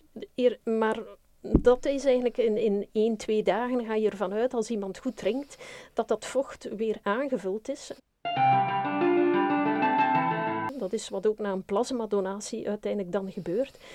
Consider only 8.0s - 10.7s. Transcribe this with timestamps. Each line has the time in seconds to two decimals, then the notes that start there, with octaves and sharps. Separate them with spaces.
8.25 F5
8.36 C3 G5
8.53 G3
8.68 G3
8.85 D4
9.01 F4
9.17 D4
9.34 G3
9.50 D4
9.65 A3 A5
9.75 G5
9.82 C4 A5
9.98 C4 A5
10.15 E3 A5
10.31 A3
10.47 A2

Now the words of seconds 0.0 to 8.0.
eer, maar dat is eigenlijk in, in één, twee dagen ga je ervan uit, als iemand goed drinkt, dat dat vocht weer aangevuld is.